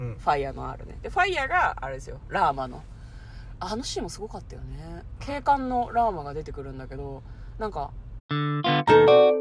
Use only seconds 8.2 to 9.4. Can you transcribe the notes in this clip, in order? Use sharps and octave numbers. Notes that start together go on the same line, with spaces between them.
D3
D3 B3 F4
D#2 B2 D#3 D#4 A4 A#5
C4 F#4 D5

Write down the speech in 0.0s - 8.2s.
うんファイヤーの R ね。で、ファイヤーが、あれですよ、ラーマの。あのシーンもすごかったよね。警官のラーマが出てくるんだけど、なんか、